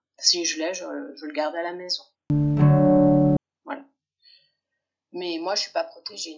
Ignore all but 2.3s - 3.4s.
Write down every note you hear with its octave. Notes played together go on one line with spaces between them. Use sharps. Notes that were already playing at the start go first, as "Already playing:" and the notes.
Already playing: D3 A3
D3 F#3 A3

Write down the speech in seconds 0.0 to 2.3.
Si je l'ai, je, je, le garde à la maison.